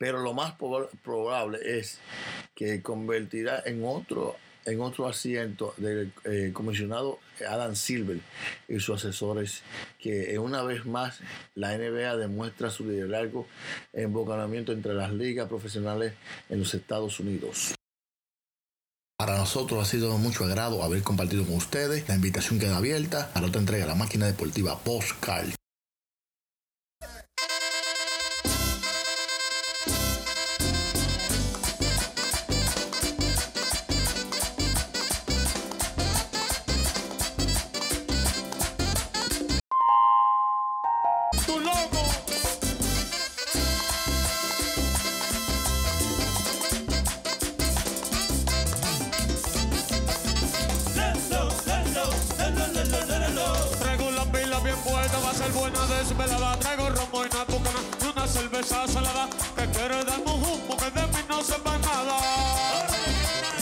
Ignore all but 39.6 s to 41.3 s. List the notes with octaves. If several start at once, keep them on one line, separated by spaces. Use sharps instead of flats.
C6
A#5
G#5 C6
G5 A#5
F5 G#5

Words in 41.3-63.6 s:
Ser buena desvelada. Traigo romo y una bucana y una cerveza salada. Que quiere darme un humo que de mí no sepa nada.